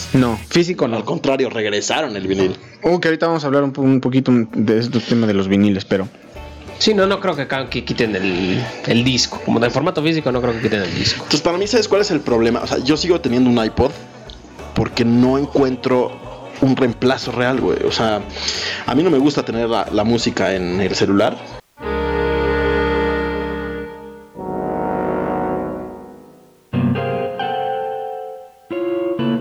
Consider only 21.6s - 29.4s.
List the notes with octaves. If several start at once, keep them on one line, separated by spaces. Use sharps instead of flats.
C#2 F3 G#3 D4 A#4
G#1 D2 F#3 G#3 B3 A#4
G2 C3 F#3 G3 A#3 B3
G4 G#4 A#4 C5 E5 F5
A4 C5 F#5 G5
E4 F4 C#5
C#3 A3 A#3 E4 A4 B4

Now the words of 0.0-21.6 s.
No, físico no. Al contrario, regresaron el vinil. Oh, que ahorita vamos a hablar un, po- un poquito de este tema de los viniles, pero Sí, no, no creo que, quiten el, el disco. Como de formato físico, no creo que quiten el disco. Entonces, para mí, ¿sabes cuál es el problema? O sea, yo sigo teniendo un iPod porque no encuentro un reemplazo real, güey. O sea, a mí no me gusta tener la, la música en el celular.